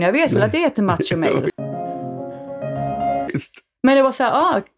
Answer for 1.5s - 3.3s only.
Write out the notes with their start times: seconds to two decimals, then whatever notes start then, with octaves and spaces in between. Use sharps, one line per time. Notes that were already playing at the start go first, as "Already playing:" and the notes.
1.58 C#3 D#5
1.72 F3 F5
1.88 C4
2.02 C3
2.17 C#4
2.32 C#4
2.48 C#4
2.62 C#3 D#5
2.76 C#2 F5
2.87 C#3 D#5
3.00 F5
3.08 C#4 D#5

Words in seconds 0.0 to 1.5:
Jag vet väl att det heter ja, machomail.